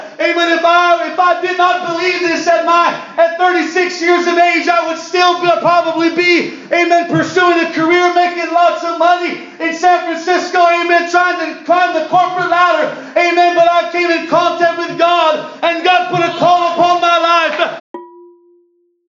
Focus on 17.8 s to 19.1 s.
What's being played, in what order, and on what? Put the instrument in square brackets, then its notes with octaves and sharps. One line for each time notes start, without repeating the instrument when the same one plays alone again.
[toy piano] F4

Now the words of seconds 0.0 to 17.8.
Amen. If I if I did not believe this at my at 36 years of age, I would still be, probably be, amen, pursuing a career, making lots of money in San Francisco, amen, trying to climb the corporate ladder. Amen. But I came in contact with God and God put a call upon my life.